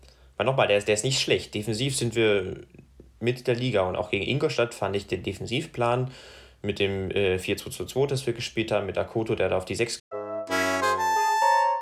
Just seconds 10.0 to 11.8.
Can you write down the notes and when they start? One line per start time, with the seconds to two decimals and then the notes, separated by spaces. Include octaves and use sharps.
10.12 G#2 E5
10.50 F#2 C#4 E4
10.82 G#4 C5
10.99 A5
11.16 G#4
11.42 C5 C#5 A#5